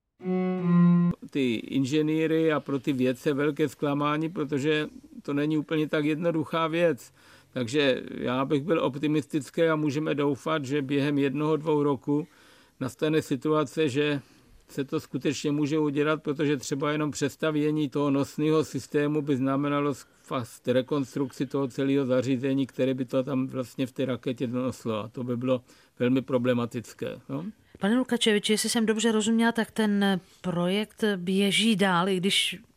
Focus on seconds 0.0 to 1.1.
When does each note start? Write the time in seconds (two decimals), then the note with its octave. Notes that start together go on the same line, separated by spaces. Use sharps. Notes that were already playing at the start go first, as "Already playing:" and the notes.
0.22 F#3
0.62 F3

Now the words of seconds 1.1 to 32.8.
ty inženýry a pro ty vědce velké zklamání, protože to není úplně tak jednoduchá věc. Takže já bych byl optimistický a můžeme doufat, že během jednoho, dvou roku nastane situace, že se to skutečně může udělat, protože třeba jenom přestavění toho nosného systému by znamenalo fast rekonstrukci toho celého zařízení, které by to tam vlastně v té raketě donoslo. A to by bylo velmi problematické. No? Pane Lukačeviči, jestli jsem dobře rozuměla, tak ten projekt běží dál, i když